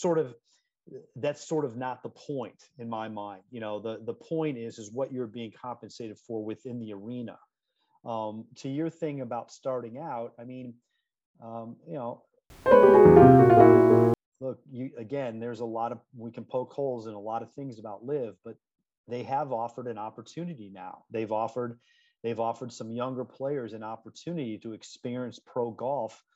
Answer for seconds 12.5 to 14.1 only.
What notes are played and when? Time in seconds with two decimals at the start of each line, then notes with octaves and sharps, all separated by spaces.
12.66 C5
12.71 G#3 B4 C#5
12.83 G#3 G4
12.94 F#4 G#4
13.05 E2
13.16 F4 G4
13.22 C3
13.39 A#2 F#4
13.50 F4
13.57 A#2 E4 F#4
13.73 A#2
13.90 A#2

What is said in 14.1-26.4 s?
look, you again, there's a lot of we can poke holes in a lot of things about LIV but they have offered an opportunity now. They've offered they've offered some younger players an opportunity to experience pro golf